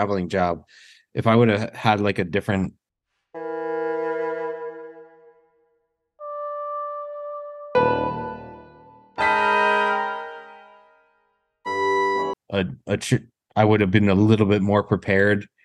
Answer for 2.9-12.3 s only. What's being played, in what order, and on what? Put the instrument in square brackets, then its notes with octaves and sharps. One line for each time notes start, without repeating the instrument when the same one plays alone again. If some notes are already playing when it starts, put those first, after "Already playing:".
[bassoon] E3 [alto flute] A#4
[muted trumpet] D5
[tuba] D#1 [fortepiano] B4 [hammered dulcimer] A5 B5
[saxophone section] G#3 C#4 D#5 [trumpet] A#4 [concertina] G5 B5 [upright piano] A5 B6
[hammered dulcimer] G2 A4 [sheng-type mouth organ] B5
[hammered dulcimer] B2 E3 C#5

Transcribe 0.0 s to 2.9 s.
traveling job. If I would have had like a different